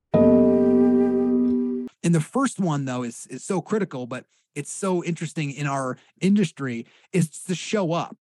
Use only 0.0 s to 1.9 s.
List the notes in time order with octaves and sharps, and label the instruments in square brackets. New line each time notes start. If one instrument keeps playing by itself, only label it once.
[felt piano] F#1 A4 D#5 [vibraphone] B3 [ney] G4